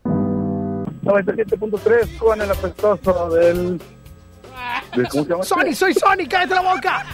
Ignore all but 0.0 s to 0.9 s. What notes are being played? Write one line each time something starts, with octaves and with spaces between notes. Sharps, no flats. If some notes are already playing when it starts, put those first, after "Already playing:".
G2 D#3 G3 B3